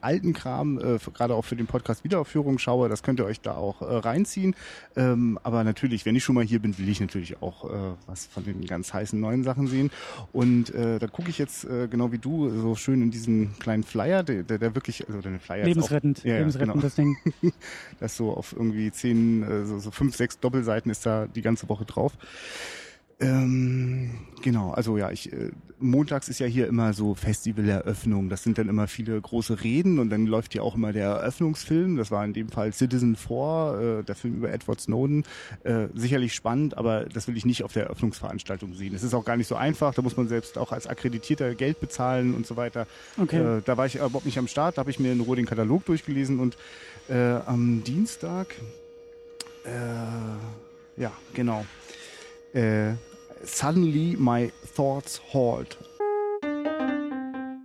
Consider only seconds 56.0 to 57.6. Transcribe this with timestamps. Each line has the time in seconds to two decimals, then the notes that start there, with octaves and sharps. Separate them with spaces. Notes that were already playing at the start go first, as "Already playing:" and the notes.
Already playing: G#4
56.42 D4
56.65 D#4
56.79 C4
56.88 D4
57.11 C4
57.34 C4